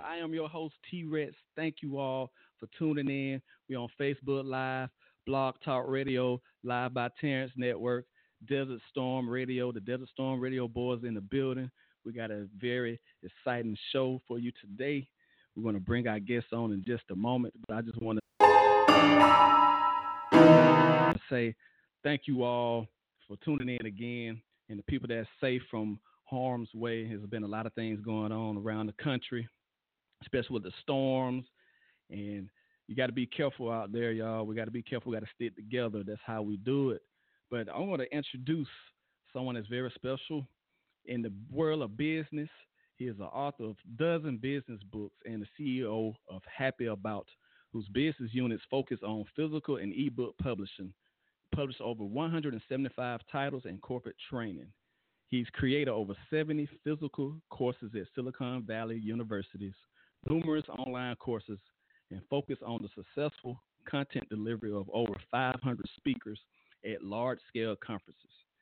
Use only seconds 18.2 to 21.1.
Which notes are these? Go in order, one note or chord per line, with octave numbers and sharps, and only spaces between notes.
G#4 C5 A5
A1 D4 D6 F7
G#5 A#5 B5 E6
C3 D#3 E3 B3 D#4